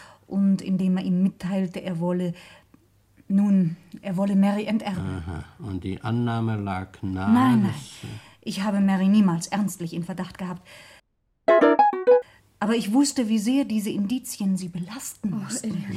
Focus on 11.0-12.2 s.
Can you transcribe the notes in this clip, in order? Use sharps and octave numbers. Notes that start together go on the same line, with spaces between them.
F4 G#4 E5
D4 E4 A#4 D5
G#5
F#4
B4 G#5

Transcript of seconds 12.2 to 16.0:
Aber ich wusste, wie sehr diese Indizien sie belasten mussten.